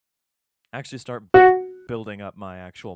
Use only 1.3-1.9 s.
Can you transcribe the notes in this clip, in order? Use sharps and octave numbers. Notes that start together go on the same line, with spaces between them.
F#4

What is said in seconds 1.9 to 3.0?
building up my actual